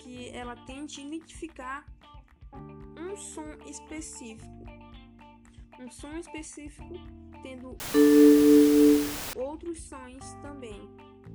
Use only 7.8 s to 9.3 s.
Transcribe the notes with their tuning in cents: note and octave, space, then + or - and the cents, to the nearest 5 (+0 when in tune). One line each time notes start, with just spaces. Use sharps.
D4 +0 A4 +0